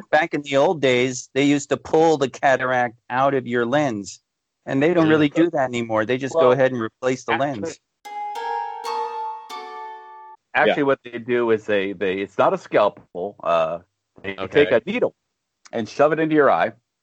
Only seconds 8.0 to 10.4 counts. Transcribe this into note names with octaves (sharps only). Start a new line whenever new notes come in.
G#4
A4 A#4 G5 G#5
A#4 A5 C#6 D#6
F#4 A4 D6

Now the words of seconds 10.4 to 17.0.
Actually, what they do is they they it's not a scalpel. Uh, they Okay. take a needle and shove it into your eye,